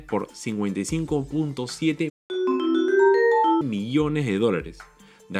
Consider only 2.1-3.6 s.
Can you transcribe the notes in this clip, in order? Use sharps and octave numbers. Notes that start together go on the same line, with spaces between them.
F#4
C4
E4
F#4
G4
A#5
A#4
A5
E4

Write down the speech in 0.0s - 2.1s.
por 55.7